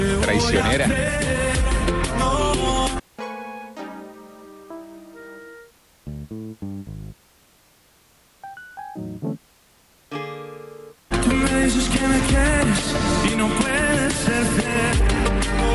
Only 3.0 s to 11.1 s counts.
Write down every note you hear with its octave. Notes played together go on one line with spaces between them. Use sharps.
A3 A#3 B4 C5 G#5 C#6
G3 C#4 D#4
G4
E4
A#4
D2
A2
G2
G#1
G5
F#6
G5 G#5
E2 A2 F#3 D#4
D3 E3 G3 A3 C4 C#4
D3 A#3 G#4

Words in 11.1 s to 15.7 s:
tú me dices que me quieres y no puedes ser fiel.